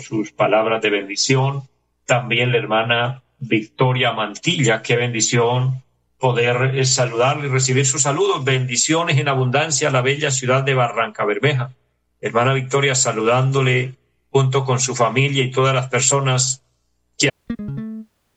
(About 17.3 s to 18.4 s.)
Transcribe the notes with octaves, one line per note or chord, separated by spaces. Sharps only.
A#3
G#3
C#3
A3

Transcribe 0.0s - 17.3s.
sus palabras de bendición. También la hermana Victoria Mantilla, qué bendición poder eh, saludarle y recibir sus saludos. Bendiciones en abundancia a la bella ciudad de Barranca Bermeja. Hermana Victoria, saludándole junto con su familia y todas las personas que